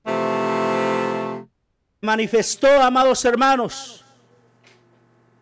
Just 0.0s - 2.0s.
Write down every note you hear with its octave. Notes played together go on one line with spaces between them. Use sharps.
C3 E3 F3 A3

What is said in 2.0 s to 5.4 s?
manifestó, amados hermanos,